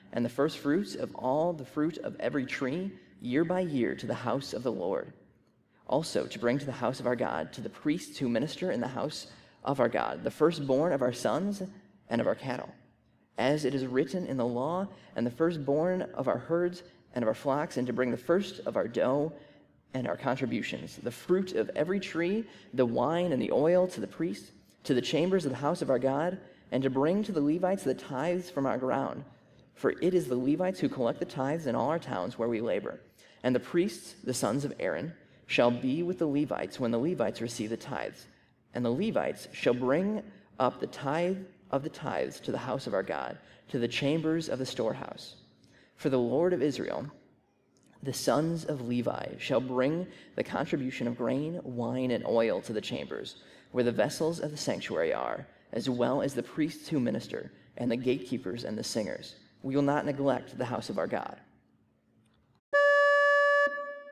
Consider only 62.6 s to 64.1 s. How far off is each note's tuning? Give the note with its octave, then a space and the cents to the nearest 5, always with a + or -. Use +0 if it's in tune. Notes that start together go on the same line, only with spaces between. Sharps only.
D5 -40